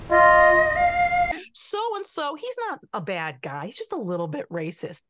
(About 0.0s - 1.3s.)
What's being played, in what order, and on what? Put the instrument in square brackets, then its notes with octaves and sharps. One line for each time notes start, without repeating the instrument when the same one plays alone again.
[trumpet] F4 [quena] D#5
[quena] F5